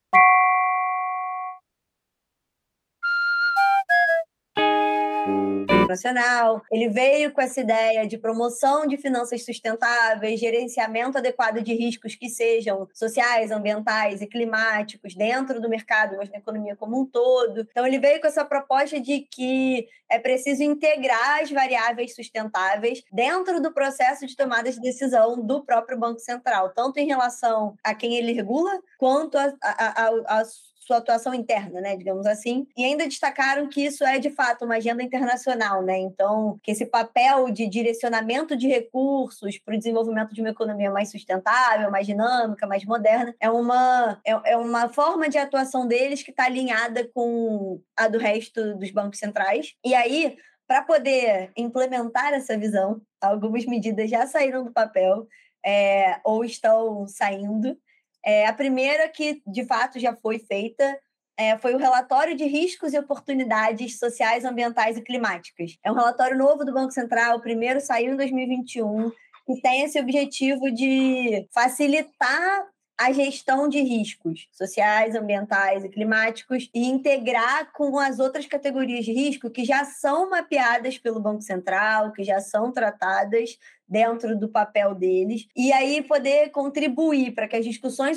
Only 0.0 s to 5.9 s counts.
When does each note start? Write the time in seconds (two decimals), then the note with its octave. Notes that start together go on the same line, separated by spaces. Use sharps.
0.13 F#5 C#6 B6 C7 D7
3.03 F6
3.56 G5
3.89 F5 G#6
4.08 E5
4.57 D#4 G#4 G#5
5.26 G2
5.69 A#1 G3 F#4 D5 B5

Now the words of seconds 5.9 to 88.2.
nacional. Ele veio com essa ideia de promoção de finanças sustentáveis, gerenciamento adequado de riscos que sejam sociais, ambientais e climáticos dentro do mercado, mas na economia como um todo. Então, ele veio com essa proposta de que é preciso integrar as variáveis sustentáveis dentro do processo de tomada de decisão do próprio Banco Central, tanto em relação a quem ele regula, quanto a, a, a, a sua atuação interna, né, digamos assim. E ainda destacaram que isso é de fato uma agenda internacional, né? Então, que esse papel de direcionamento de recursos para o desenvolvimento de uma economia mais sustentável, mais dinâmica, mais moderna, é uma, é, é uma forma de atuação deles que está alinhada com a do resto dos bancos centrais. E aí, para poder implementar essa visão, algumas medidas já saíram do papel é, ou estão saindo. É, a primeira que, de fato, já foi feita é, foi o relatório de riscos e oportunidades sociais, ambientais e climáticas. É um relatório novo do Banco Central, o primeiro saiu em 2021, que tem esse objetivo de facilitar a gestão de riscos sociais, ambientais e climáticos e integrar com as outras categorias de risco que já são mapeadas pelo Banco Central, que já são tratadas dentro do papel deles, e aí poder contribuir para que as discussões